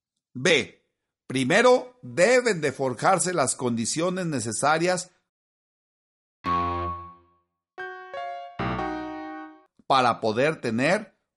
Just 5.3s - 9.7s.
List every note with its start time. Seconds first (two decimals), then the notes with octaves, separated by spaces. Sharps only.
6.46 F2 C#6
7.78 F#4 G6
8.14 C#5 F5
8.59 B1 A2 G4
8.78 D#4 F#4 G5 C#6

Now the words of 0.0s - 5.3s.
B. Primero, deben de forjarse las condiciones necesarias